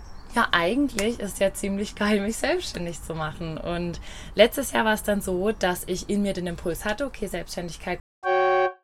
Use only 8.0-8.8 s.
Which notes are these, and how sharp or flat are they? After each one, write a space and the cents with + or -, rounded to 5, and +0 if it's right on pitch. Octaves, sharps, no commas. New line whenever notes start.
F#4 +0 C#5 +0 G5 -15